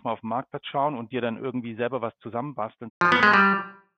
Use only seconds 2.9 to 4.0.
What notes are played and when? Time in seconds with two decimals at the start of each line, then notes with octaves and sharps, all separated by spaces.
3.01 F3
3.12 B3
3.23 G#3
3.33 G3